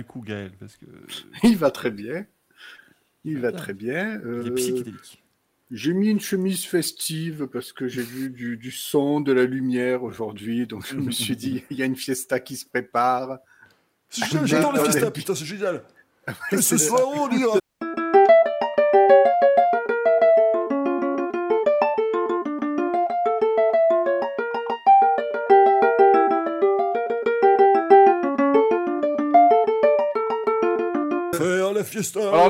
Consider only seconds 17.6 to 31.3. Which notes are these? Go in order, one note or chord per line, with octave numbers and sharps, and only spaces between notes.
E4
E4
G4
E5
D5
A#5
D5
G4
C#5
F5
C#5
F5
A#4
A#4
E5
E5
A4
F4
C#4
F4
C#4
F4
F4
A4
D5
A5
A4
F4
F4
D4
D4
F4
F5
F5
A4
A4
E5
E5
F4
C#5
A#5
A#4
A#5
A#5
G5
A#4
D5
A#4
G4
E5
A#4
G4
E4
E4
D5
G4
F5
A#4
A#4
A#4
G4
G4
E4
G4
F4
C#4
C#4
A4
F4
D4
D5
D4
F5
A4
A4
D5
A#5
A4
A#5
A4
F4
F4
D4
F4